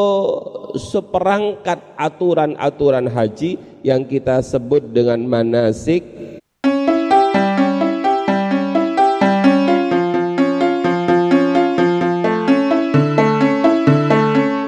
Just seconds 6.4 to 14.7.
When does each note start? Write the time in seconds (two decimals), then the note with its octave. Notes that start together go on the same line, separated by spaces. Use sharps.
6.64 C#4
6.87 E4
7.11 G4
7.34 G3
7.57 C#4
7.81 E4
8.04 G4
8.28 G3
8.51 C#4
8.75 E4
8.97 G4
9.21 G3
9.44 C#4
9.68 F4
9.91 F3
10.14 F3
10.38 C#4
10.61 F4
10.84 F3
11.08 F3
11.31 C#4
11.55 F4
11.78 F3
12.01 F3
12.24 A3
12.48 C#4
12.71 E4
12.94 D3
13.18 A3
13.41 C#4
13.64 E4
13.87 D3
14.10 A3
14.35 C#4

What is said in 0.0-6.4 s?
seperangkat aturan-aturan haji yang kita sebut dengan manasik